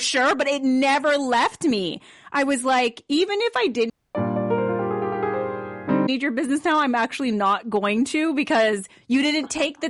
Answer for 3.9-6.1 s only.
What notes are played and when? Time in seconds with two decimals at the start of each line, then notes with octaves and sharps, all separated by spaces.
4.15 A#2 G3 D4 D5
4.36 D5
4.50 A#4
4.58 C5
4.69 F4
4.79 G4
4.90 G#4
5.02 G4
5.12 G4
5.23 G#4
5.34 C5
5.87 D3 G3 C4 D#4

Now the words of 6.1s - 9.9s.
need your business now, I'm actually not going to because you didn't take the